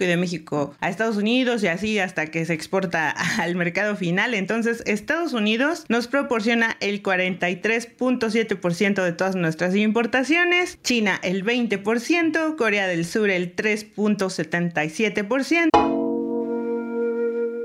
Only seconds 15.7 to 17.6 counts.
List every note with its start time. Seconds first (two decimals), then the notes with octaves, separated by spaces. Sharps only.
15.74 A#3 C#4 E4 F5 G#5 B5
16.41 A#4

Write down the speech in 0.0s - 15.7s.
y de México a Estados Unidos y así hasta que se exporta al mercado final. Entonces Estados Unidos nos proporciona el 43.7% de todas nuestras importaciones, China el 20%, Corea del Sur el 3.77%,